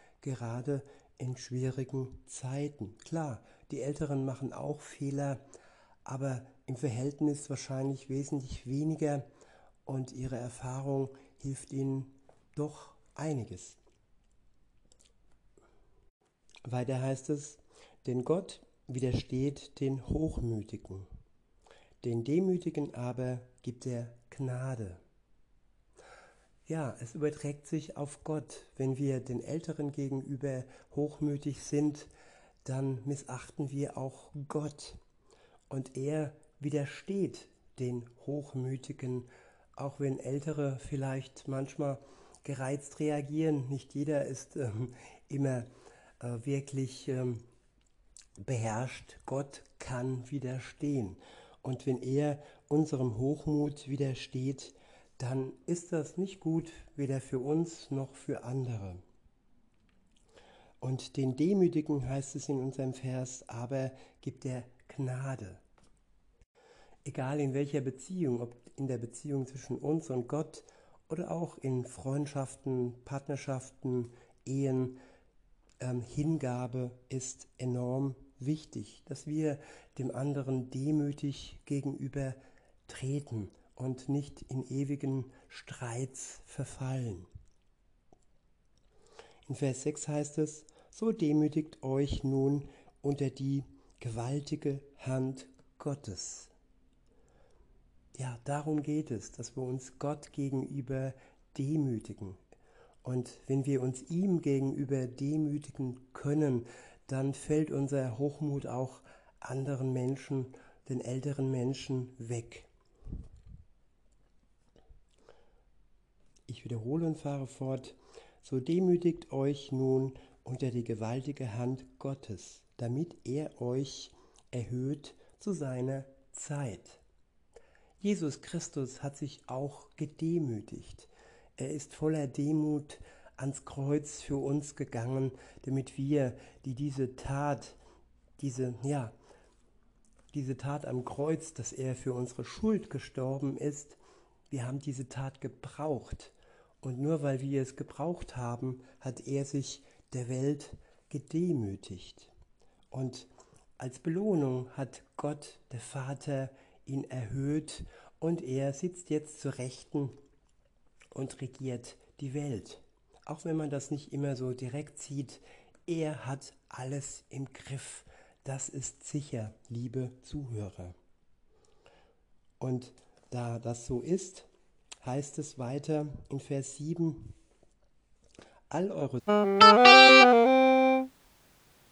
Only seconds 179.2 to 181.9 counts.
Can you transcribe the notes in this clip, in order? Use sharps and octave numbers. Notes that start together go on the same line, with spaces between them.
G#3
G3
G#3 A4
B3
G4
C4
C4
B3
A#3
C4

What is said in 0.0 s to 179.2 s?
gerade in schwierigen Zeiten. Klar, die Älteren machen auch Fehler, aber im Verhältnis wahrscheinlich wesentlich weniger und ihre Erfahrung hilft ihnen doch einiges. Weiter heißt es, denn Gott widersteht den Hochmütigen, den Demütigen aber gibt er Gnade. Ja, es überträgt sich auf Gott. Wenn wir den Älteren gegenüber hochmütig sind, dann missachten wir auch Gott. Und er widersteht den Hochmütigen, auch wenn Ältere vielleicht manchmal gereizt reagieren. Nicht jeder ist ähm, immer äh, wirklich ähm, beherrscht. Gott kann widerstehen. Und wenn er unserem Hochmut widersteht, dann ist das nicht gut, weder für uns noch für andere. Und den Demütigen heißt es in unserem Vers, aber gibt er Gnade. Egal in welcher Beziehung, ob in der Beziehung zwischen uns und Gott oder auch in Freundschaften, Partnerschaften, Ehen, ähm, Hingabe ist enorm wichtig, dass wir dem anderen demütig gegenüber treten und nicht in ewigen Streits verfallen. In Vers 6 heißt es, so demütigt euch nun unter die gewaltige Hand Gottes. Ja, darum geht es, dass wir uns Gott gegenüber demütigen. Und wenn wir uns ihm gegenüber demütigen können, dann fällt unser Hochmut auch anderen Menschen, den älteren Menschen weg. Ich wiederhole und fahre fort. So demütigt euch nun unter die gewaltige Hand Gottes, damit er euch erhöht zu seiner Zeit. Jesus Christus hat sich auch gedemütigt. Er ist voller Demut ans Kreuz für uns gegangen, damit wir, die diese Tat, diese, ja, diese Tat am Kreuz, dass er für unsere Schuld gestorben ist, wir haben diese Tat gebraucht. Und nur weil wir es gebraucht haben, hat er sich der Welt gedemütigt. Und als Belohnung hat Gott, der Vater, ihn erhöht und er sitzt jetzt zur Rechten und regiert die Welt auch wenn man das nicht immer so direkt sieht, er hat alles im Griff. Das ist sicher, liebe Zuhörer. Und da das so ist, heißt es weiter in Vers 7, all eure